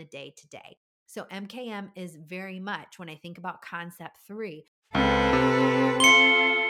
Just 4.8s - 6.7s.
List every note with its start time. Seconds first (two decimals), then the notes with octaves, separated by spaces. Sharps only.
4.95 C#2 C4 A4 B4
5.33 C3
6.00 F4 A4 C6 C#7 G7